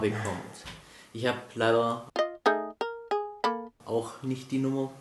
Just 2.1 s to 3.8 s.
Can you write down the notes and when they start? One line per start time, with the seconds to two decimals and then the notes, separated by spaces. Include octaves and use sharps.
2.16 F4 D#5
2.46 A3 D#4 G#4
2.81 A#4
3.11 G#4
3.44 A#3 A4 B5